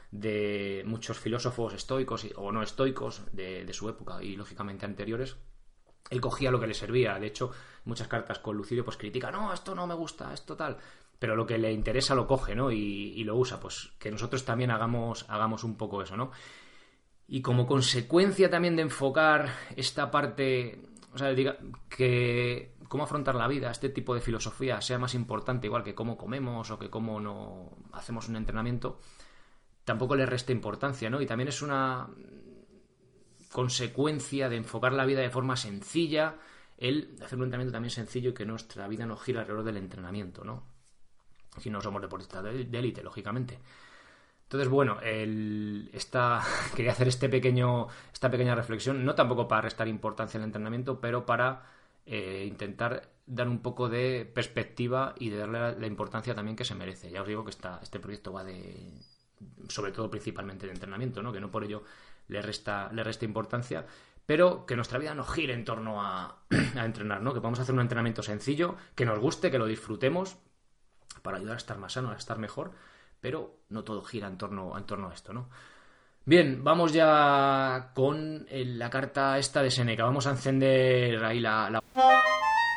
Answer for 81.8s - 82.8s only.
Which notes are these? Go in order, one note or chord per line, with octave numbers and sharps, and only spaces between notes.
C4
D#5
C6
A5
A#5